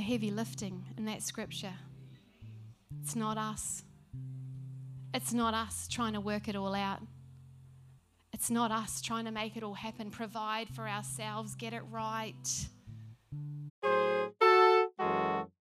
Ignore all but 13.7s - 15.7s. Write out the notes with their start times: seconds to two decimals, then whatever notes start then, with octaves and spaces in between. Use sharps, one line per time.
13.83 A2 F#3 G#4 C5
14.41 F#4 A4
15.00 F#2 E3 G#3 F#4 A4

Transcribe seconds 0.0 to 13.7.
heavy lifting in that scripture? It's not us. It's not us trying to work it all out. It's not us trying to make it all happen, provide for ourselves, get it right.